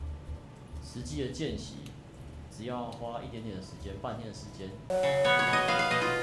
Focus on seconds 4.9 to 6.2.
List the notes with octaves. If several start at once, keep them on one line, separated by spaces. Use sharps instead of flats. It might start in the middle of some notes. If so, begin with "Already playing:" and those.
Already playing: F#3
C#3
B3 C#5
C#5
B2
D#5
B3 F5
F5
B2 D#5
F4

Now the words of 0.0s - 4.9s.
实际的见习只要花一点点的时间，半天的时间，